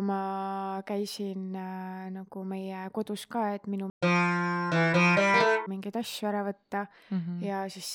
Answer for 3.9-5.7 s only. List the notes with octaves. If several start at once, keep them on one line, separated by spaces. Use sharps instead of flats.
F3
E3
F3
G3
A#3
A3